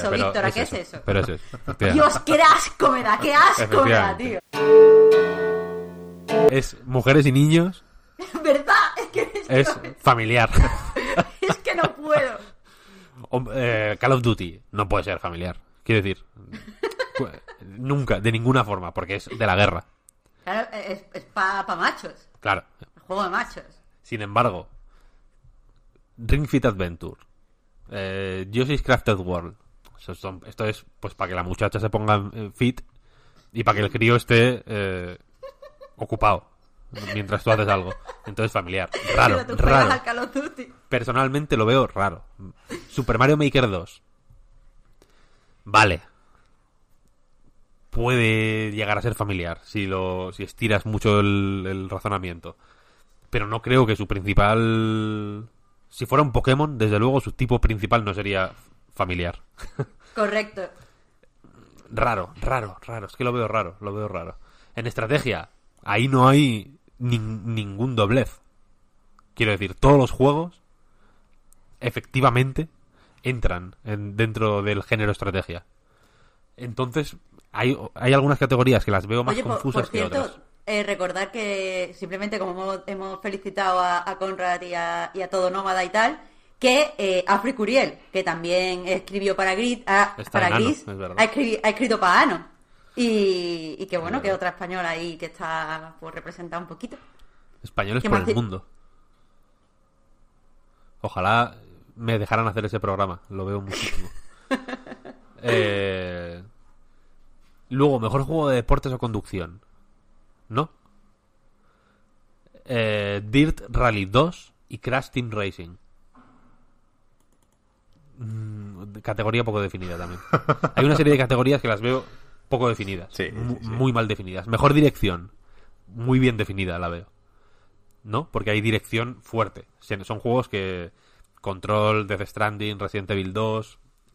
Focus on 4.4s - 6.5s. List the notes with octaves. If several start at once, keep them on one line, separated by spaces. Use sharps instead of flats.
D3 G3 F#4 A4 C#5 D#5
F2 F#4 D#5 E5 A5
D3 E3 F3 A3 A#3